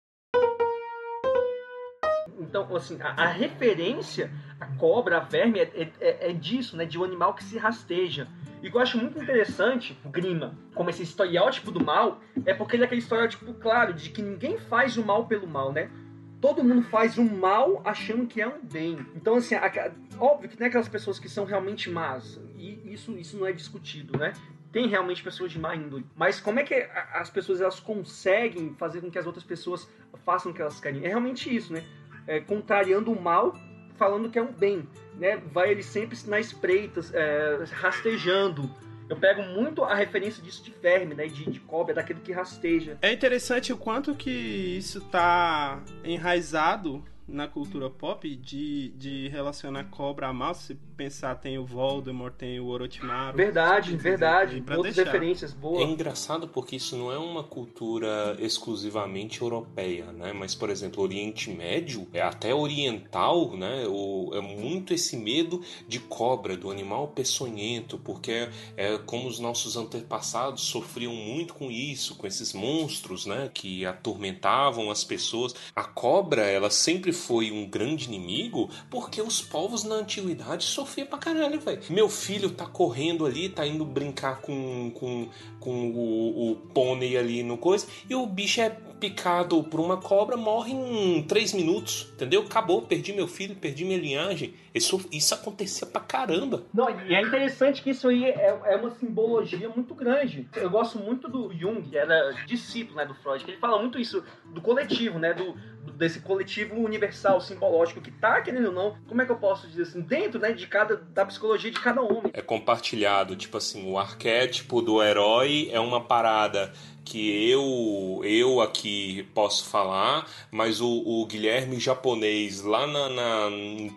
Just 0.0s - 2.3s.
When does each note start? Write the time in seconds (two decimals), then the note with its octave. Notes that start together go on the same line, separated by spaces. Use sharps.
0.34 B4
0.42 A#4
0.60 A#4
1.24 C5
1.35 B4
2.03 D#5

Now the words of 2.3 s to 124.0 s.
Então, assim, a, a referência, a cobra, a verme, é, é, é disso, né? De um animal que se rasteja. E o que eu acho muito interessante, o Grima, como esse estereótipo do mal, é porque ele é aquele estereótipo claro de que ninguém faz o mal pelo mal, né? Todo mundo faz o mal achando que é um bem. Então, assim, óbvio que tem aquelas pessoas que são realmente más. E isso, isso não é discutido, né? Tem realmente pessoas de má índole. Mas como é que as pessoas elas conseguem fazer com que as outras pessoas façam o que elas querem? É realmente isso, né? É, contrariando o mal, falando que é um bem. Né? Vai ele sempre na espreita, é, rastejando. Eu pego muito a referência disso de verme, né? De, de cobra, daquele que rasteja. É interessante o quanto que isso tá enraizado na cultura pop de, de relacionar cobra a mal. Se pensar, tem o Voldemort, tem o Orochimaru. Verdade, verdade. Deixar. referências É boas. engraçado porque isso não é uma cultura exclusivamente europeia, né? Mas, por exemplo, Oriente Médio, é até oriental, né? O, é muito esse medo de cobra, do animal peçonhento, porque é, é como os nossos antepassados sofriam muito com isso, com esses monstros, né? Que atormentavam as pessoas. A cobra, ela sempre foi um grande inimigo porque os povos na antiguidade sofriam pra caralho, velho. Meu filho tá correndo ali, tá indo brincar com, com, com o, o pônei ali no coisa, e o bicho é picado por uma cobra, morre em 3 minutos, entendeu? Acabou, perdi meu filho, perdi minha linhagem. Isso, isso acontecia pra caramba. Não, e é interessante que isso aí é, é uma simbologia muito grande. Eu gosto muito do Jung, que era discípulo né, do Freud, que ele fala muito isso do coletivo, né? Do- desse coletivo universal, simbológico, que tá, querendo ou não, como é que eu posso dizer assim, dentro né, de cada, da psicologia de cada homem. É compartilhado, tipo assim, o arquétipo do herói é uma parada que eu eu aqui posso falar, mas o, o Guilherme japonês lá na, na- em